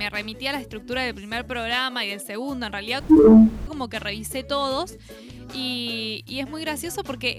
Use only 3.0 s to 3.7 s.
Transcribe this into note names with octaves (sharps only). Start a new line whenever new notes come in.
D#4
A4
A3